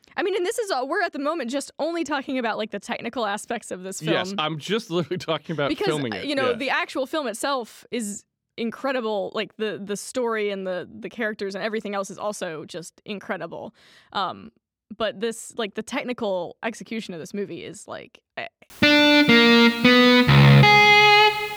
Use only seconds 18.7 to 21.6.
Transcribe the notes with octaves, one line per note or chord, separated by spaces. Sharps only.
D4
A#3
B3
C#2
G#4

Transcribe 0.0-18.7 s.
I mean, and this is all we're at the moment just only talking about like the technical aspects of this film. Yes, I'm just literally talking about because filming uh, it. you know yeah. the actual film itself is incredible like the the story and the the characters and everything else is also just incredible um but this like the technical execution of this movie is like eh,